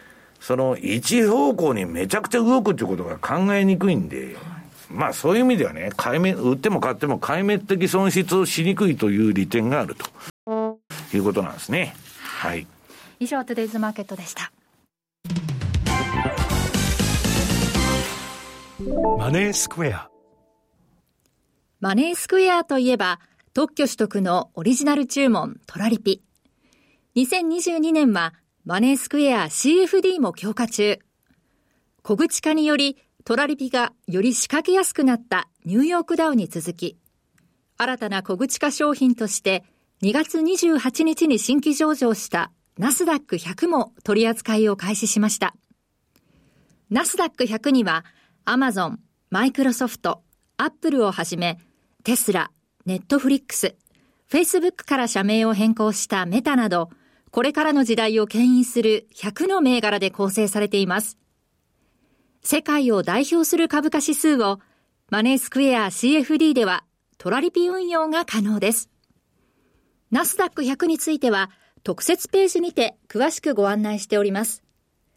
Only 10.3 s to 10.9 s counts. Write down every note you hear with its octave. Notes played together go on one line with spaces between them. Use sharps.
A3